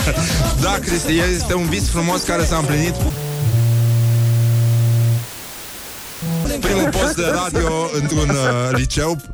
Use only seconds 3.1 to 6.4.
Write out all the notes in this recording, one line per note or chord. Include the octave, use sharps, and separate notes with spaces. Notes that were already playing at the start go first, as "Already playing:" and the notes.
Already playing: D3
A2
A#2
E3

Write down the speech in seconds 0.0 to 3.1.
Da, Cristi, este un vis frumos care s-a împlinit